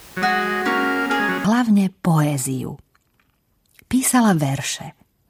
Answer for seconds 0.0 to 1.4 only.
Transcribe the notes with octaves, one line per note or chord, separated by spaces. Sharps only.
F#3
G#3 F#4
A#3 C#4
A#3 G#4
G#3
F#3